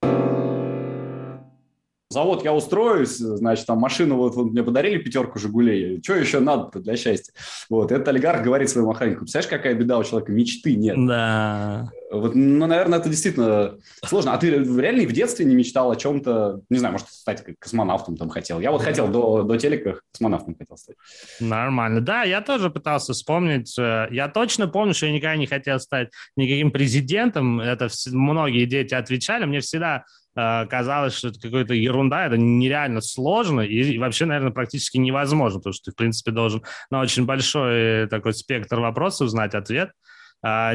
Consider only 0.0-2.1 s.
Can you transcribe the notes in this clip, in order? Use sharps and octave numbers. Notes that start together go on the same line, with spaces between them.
C3 F3 A#3 B3 C#4 D4